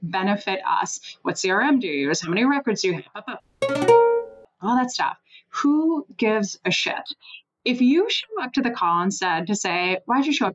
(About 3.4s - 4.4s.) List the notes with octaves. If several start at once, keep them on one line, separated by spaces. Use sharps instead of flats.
C#5
C#4
D4
F#4
A#4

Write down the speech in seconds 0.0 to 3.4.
benefit us. What CRM do you use? How many records do you have?